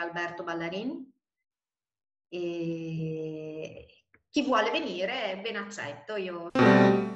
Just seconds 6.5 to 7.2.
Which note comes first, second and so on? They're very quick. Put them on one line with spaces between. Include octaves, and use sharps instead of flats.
C4 B2 A3 G3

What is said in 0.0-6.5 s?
Alberto Ballarini e chi vuole venire ben accetto, io